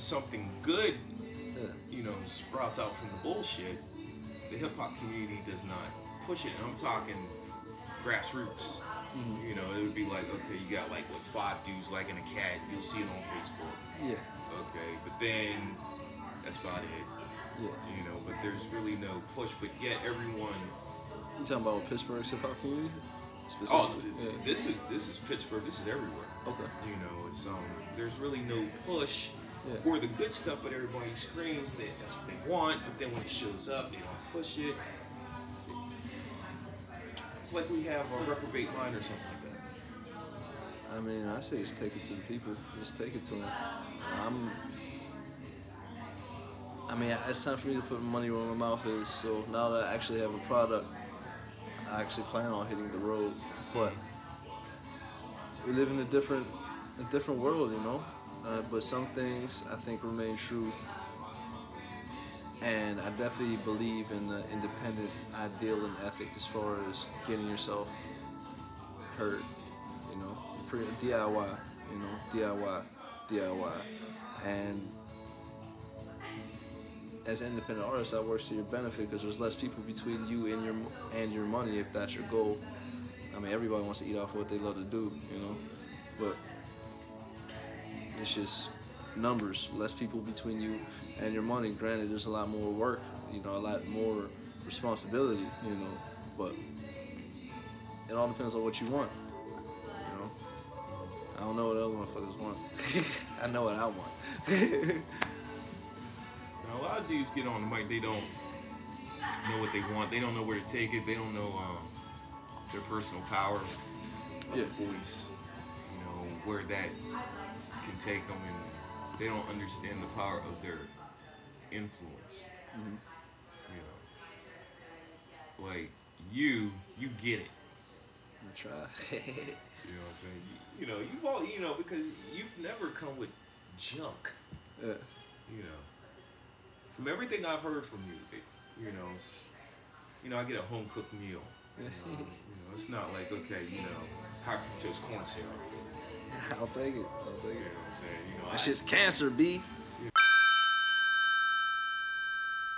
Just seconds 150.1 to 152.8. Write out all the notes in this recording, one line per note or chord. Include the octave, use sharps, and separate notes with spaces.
E6 G6 D7